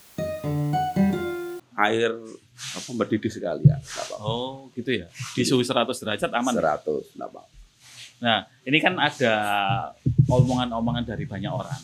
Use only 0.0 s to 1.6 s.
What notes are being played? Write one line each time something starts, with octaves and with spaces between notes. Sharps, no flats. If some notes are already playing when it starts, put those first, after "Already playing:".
D#5
D3
F#5
G3
F4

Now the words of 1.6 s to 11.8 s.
air apa mendidih sekalian, nggak apa-apa. Oh gitu ya. Di suhu 100 derajat aman. 100, nggak apa-apa. Nah ini kan ada omongan-omongan dari banyak orang.